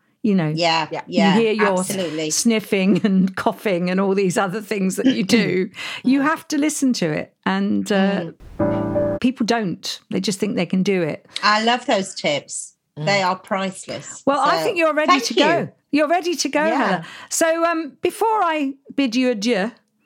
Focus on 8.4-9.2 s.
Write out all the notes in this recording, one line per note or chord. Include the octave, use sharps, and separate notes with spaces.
A1 A2 G3 D4 D5
D5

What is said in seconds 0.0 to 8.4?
You know. yeah, Yeah. yeah, you hear your absolutely. sniffing and coughing and all these other things that you do. you have to listen to it. And uh, Mm.